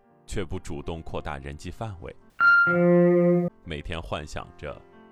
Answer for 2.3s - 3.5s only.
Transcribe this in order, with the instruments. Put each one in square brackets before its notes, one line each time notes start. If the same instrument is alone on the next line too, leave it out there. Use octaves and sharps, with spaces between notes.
[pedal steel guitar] F6
F3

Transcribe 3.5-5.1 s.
每天幻想着